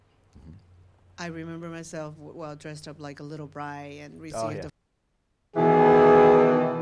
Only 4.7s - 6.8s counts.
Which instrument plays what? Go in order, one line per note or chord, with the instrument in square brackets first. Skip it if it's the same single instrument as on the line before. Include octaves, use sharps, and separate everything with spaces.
[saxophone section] B2 D#3 E3 [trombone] G#4